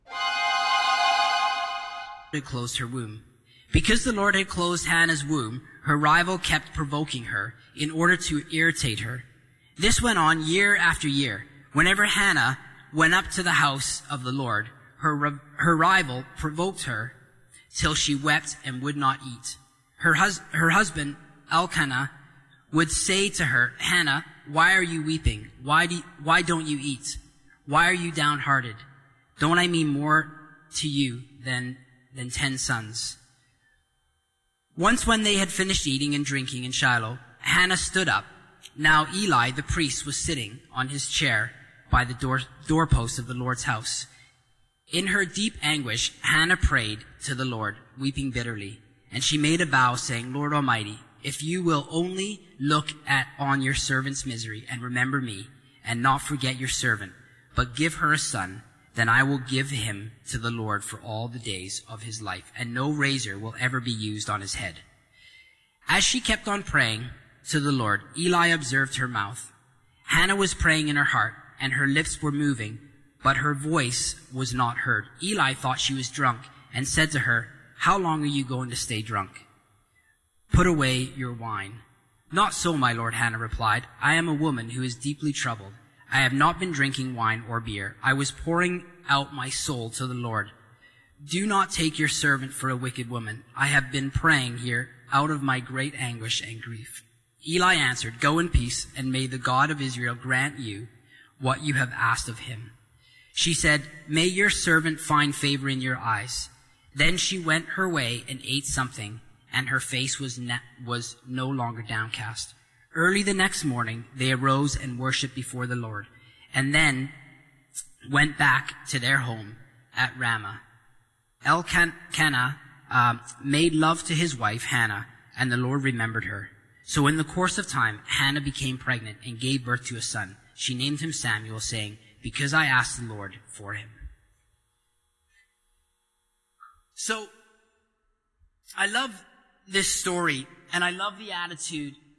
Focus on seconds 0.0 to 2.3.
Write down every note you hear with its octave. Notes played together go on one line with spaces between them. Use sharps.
F5 G5 G#5 C6 D#6 F#6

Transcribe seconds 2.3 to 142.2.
had closed her womb. Because the Lord had closed Hannah's womb, her rival kept provoking her in order to irritate her. This went on year after year. Whenever Hannah went up to the house of the Lord, her, her rival provoked her till she wept and would not eat. Her, hus- her husband, Elkanah, would say to her, Hannah, why are you weeping? Why, do, why don't you eat? Why are you downhearted? Don't I mean more to you than, than ten sons? Once when they had finished eating and drinking in Shiloh, Hannah stood up. Now Eli, the priest, was sitting on his chair by the door, doorpost of the Lord's house. In her deep anguish, Hannah prayed to the Lord, weeping bitterly. And she made a vow saying, Lord Almighty, if you will only look at on your servant's misery and remember me and not forget your servant, but give her a son, then I will give him to the Lord for all the days of his life, and no razor will ever be used on his head. As she kept on praying to the Lord, Eli observed her mouth. Hannah was praying in her heart, and her lips were moving, but her voice was not heard. Eli thought she was drunk, and said to her, How long are you going to stay drunk? Put away your wine. Not so, my lord, Hannah replied. I am a woman who is deeply troubled. I have not been drinking wine or beer. I was pouring out my soul to the Lord. Do not take your servant for a wicked woman. I have been praying here out of my great anguish and grief. Eli answered, Go in peace, and may the God of Israel grant you what you have asked of him. She said, May your servant find favor in your eyes. Then she went her way and ate something, and her face was, ne- was no longer downcast. Early the next morning, they arose and worshiped before the Lord, and then went back to their home at Ramah. Elkanah uh, made love to his wife Hannah, and the Lord remembered her. So in the course of time, Hannah became pregnant and gave birth to a son. She named him Samuel, saying, Because I asked the Lord for him. So, I love this story, and I love the attitude